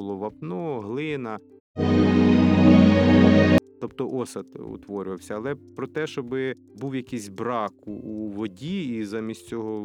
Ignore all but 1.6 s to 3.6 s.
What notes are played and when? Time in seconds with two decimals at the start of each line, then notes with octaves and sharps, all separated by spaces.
1.74 F#2 D#3 G#3 B3 D#4 D#5
2.14 D#5
2.54 C#5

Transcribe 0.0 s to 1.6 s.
було вапно, глина.